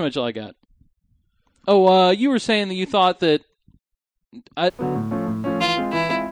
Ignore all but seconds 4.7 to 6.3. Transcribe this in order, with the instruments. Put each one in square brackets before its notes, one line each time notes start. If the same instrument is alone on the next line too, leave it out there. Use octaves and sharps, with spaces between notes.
[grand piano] D3 F#3 B3
A2
F3 A3 C#4
A2
F3 A3 C#4
[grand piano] E3 [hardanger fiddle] F4
[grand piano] G#3 C4 F4
[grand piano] E3 [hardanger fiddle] E4
[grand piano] G#3 C4 F4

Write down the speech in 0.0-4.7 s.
much all I got. Oh, uh, you were saying that you thought that. Uh,